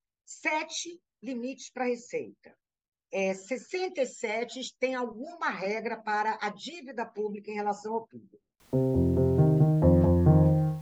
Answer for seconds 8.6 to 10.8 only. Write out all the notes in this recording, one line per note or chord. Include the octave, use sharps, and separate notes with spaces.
C3
F2
C3
D#3
D#3
F2
F2
D#3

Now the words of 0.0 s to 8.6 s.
Sete limites para a receita é, 67 tem alguma regra para a dívida pública em relação ao PIB.